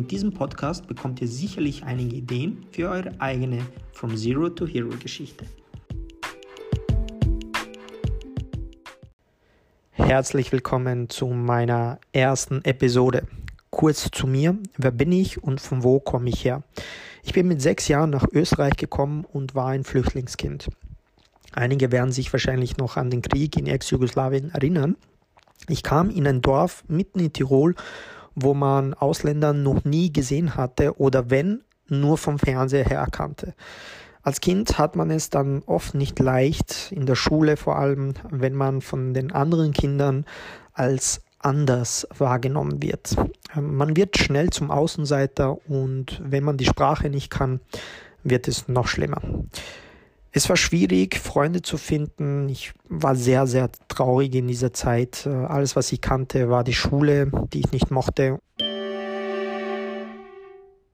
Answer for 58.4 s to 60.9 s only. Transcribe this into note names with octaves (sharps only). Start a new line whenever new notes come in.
A3 F#4 G4 D5 G7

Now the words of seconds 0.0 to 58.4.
mit diesem Podcast bekommt ihr sicherlich einige Ideen für eure eigene From Zero to Hero Geschichte. Herzlich willkommen zu meiner ersten Episode. Kurz zu mir, wer bin ich und von wo komme ich her? Ich bin mit sechs Jahren nach Österreich gekommen und war ein Flüchtlingskind. Einige werden sich wahrscheinlich noch an den Krieg in Ex-Jugoslawien erinnern. Ich kam in ein Dorf mitten in Tirol, wo man Ausländer noch nie gesehen hatte oder wenn, nur vom Fernseher her kannte. Als Kind hat man es dann oft nicht leicht, in der Schule vor allem, wenn man von den anderen Kindern als anders wahrgenommen wird. Ähm, man wird schnell zum Außenseiter und wenn man die Sprache nicht kann, wird es noch schlimmer. Es war schwierig, Freunde zu finden. Ich war sehr, sehr traurig in dieser Zeit. Äh, alles, was ich kannte, war die Schule, die ich nicht mochte